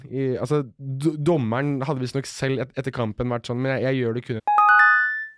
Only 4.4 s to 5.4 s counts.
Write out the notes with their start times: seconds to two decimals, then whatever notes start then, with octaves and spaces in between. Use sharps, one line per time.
4.47 G#5
4.58 D#6
4.69 F#6
4.79 A6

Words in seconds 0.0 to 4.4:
I, altså, dommeren hadde visstnok selv et, etter kampen vært sånn Men jeg, jeg gjør det kun